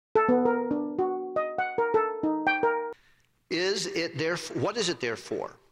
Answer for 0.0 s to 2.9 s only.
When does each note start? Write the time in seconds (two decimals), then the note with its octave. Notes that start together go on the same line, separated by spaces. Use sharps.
0.15 A4
0.29 B3
0.45 A#4
0.71 D4
0.99 F#4
1.36 D#5
1.58 F#5
1.78 A#4
1.94 A4
2.23 D#4
2.47 G5
2.63 A#4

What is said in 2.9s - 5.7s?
is it therefore? What is it therefore?